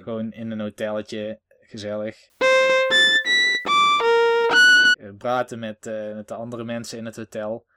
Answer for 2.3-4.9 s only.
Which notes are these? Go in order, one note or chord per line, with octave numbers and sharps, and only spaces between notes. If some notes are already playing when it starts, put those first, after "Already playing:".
C5
A6
B6
D6
A#4
F#6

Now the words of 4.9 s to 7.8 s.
eh, praten met, eh, met de andere mensen in het hotel.